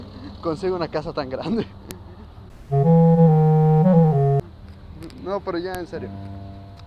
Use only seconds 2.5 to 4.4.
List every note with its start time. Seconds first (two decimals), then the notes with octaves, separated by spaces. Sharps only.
2.71 C#3
2.84 E3
3.16 E3
3.27 D#3
3.84 F#3
3.93 E3
4.04 D#3
4.13 C#3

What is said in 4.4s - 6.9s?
No, pero ya en serio.